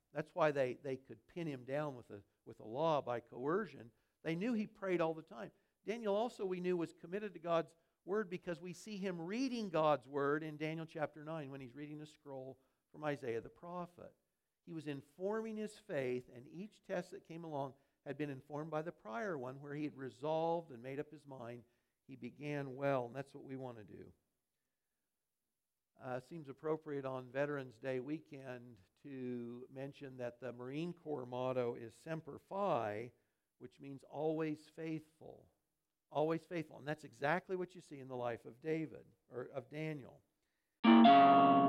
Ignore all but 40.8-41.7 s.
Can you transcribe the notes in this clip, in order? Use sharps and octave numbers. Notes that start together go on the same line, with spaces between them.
A#3 E4
B1 C#3 F5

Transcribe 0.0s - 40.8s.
That's why they, they could pin him down with a, with a law by coercion. They knew he prayed all the time. Daniel also, we knew, was committed to God's word because we see him reading God's word in Daniel chapter 9 when he's reading the scroll from Isaiah the prophet. He was informing his faith, and each test that came along had been informed by the prior one where he had resolved and made up his mind. He began well, and that's what we want to do. Uh, seems appropriate on Veterans Day weekend to mention that the Marine Corps motto is Semper Fi, which means always faithful always faithful. And that's exactly what you see in the life of David or of Daniel.